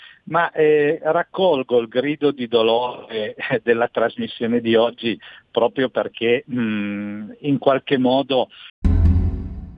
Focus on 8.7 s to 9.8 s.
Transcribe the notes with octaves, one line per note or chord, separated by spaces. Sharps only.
E2
F#2